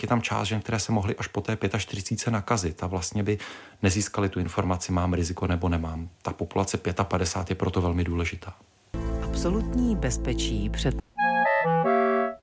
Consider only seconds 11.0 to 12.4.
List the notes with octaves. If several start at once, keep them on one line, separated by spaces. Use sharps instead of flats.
F3 A#3 G#5
C#5 D#5 E5 A5
E3
A#3 G4 C#5 E5 F5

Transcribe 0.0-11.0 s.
je tam část žen, které se mohly až po té 45 nakazit a vlastně by nezískali tu informaci, mám riziko nebo nemám. Ta populace 55 je proto velmi důležitá. Absolutní bezpečí před